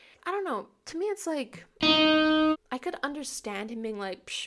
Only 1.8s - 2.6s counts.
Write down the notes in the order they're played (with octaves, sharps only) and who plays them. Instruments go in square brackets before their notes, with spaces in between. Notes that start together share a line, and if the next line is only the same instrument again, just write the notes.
[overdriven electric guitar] D#4